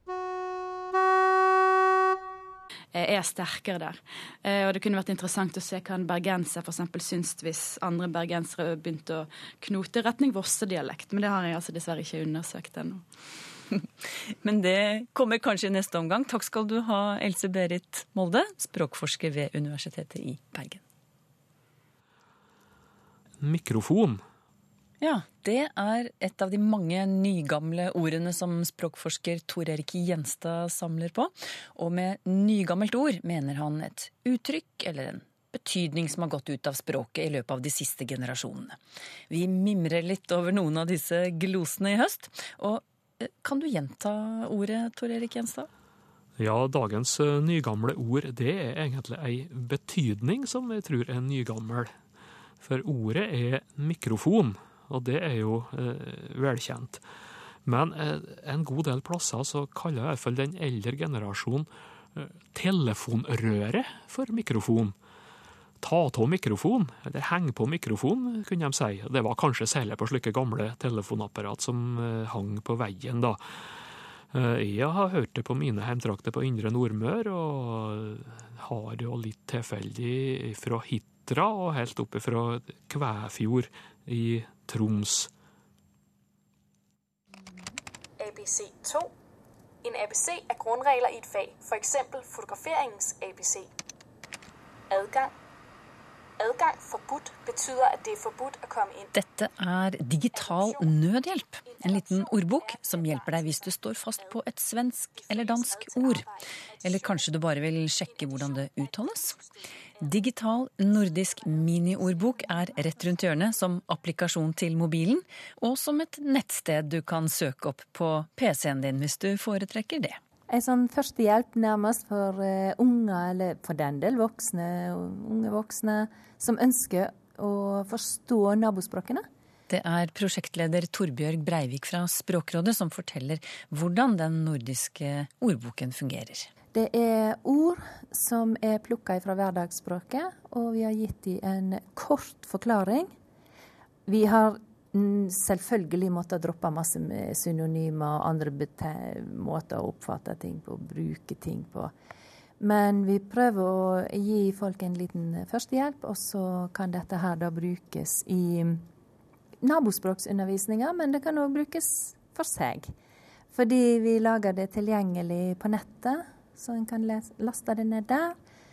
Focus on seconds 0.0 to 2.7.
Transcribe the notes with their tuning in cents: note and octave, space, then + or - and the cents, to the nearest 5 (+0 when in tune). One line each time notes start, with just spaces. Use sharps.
F#4 -10
F#4 +35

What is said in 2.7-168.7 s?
eh, er sterkere der. Eh, Og Det kunne vært interessant å se hva en bergenser f.eks. syns hvis andre bergensere begynte å knote i retning Vossedialekt, Men det har jeg altså dessverre ikke undersøkt ennå. Men det kommer kanskje i neste omgang. Takk skal du ha, Else Berit Molde, språkforsker ved Universitetet i Bergen. Mikrofon. Ja, det er et av de mange nygamle ordene som språkforsker Tor Erik Gjenstad samler på. Og med nygammelt ord mener han et uttrykk eller en betydning som har gått ut av språket i løpet av de siste generasjonene. Vi mimrer litt over noen av disse glosene i høst. Og eh, kan du gjenta ordet, Tor Erik Gjenstad? Ja, dagens eh, nygamle ord, det er egentlig ei betydning som jeg tror er nygammel. For ordet er mikrofon, og det er jo eh, velkjent. Men eh, en god del plasser så kaller i hvert fall den eldre generasjonen eh, telefonrøret for mikrofon. Ta av mikrofon, eller heng på mikrofon, kunne de si. Det var kanskje særlig på slike gamle telefonapparat som hang på veien, da. Jeg har hørt det på mine heimtrakter på Indre Nordmør, og har det jo litt tilfeldig fra Hitra og helt oppe fra Kvæfjord i Troms. ABC 2. En ABC er grundregler i et fag, f.eks. fotograferingens ABC. Adgang. Adgang forbudt betyr at det er forbudt å komme inn. Dette er Digital nødhjelp, en liten ordbok som hjelper deg hvis du står fast på et svensk eller dansk ord. Eller kanskje du bare vil sjekke hvordan det uttales? Digital nordisk miniordbok er rett rundt hjørnet som applikasjon til mobilen, og som et nettsted du kan søke opp på PC-en din hvis du foretrekker det. En sånn førstehjelp nærmest for uh, unger, eller for den del voksne, unge voksne, som ønsker å forstå nabospråkene. Det er prosjektleder Torbjørg Breivik fra Språkrådet som forteller hvordan den nordiske ordboken fungerer. Det er ord som er plukka fra hverdagsspråket, og vi har gitt dem en kort forklaring. Vi har selvfølgelig måttet droppe masse med synonymer og andre måter å oppfatte ting på, bruke ting på. Men vi prøver å gi folk en liten førstehjelp, og så kan dette her da brukes i nabospråksundervisninga, men det kan òg brukes for seg. Fordi vi lager det tilgjengelig på nettet, så en kan laste det ned der.